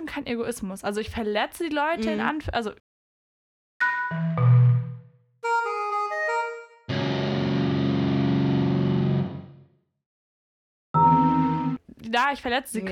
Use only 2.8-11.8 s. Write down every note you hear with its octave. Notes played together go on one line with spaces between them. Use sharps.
B5 F#6 A#6
E3
B2
A#4
G#4
G#4
D#5
A#4
C#2 F#2
E2 D#3 B3 C4 A#5 E6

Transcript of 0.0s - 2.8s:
kein Egoismus. Also ich verletze die Leute in Anf also